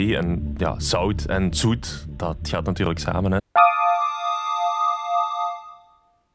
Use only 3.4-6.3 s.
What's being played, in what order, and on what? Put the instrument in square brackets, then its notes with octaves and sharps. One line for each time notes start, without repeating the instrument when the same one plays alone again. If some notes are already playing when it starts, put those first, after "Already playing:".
[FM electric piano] F5 A5 D6 D#6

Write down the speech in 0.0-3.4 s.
En ja, zout en zoet, dat gaat natuurlijk samen. Hè.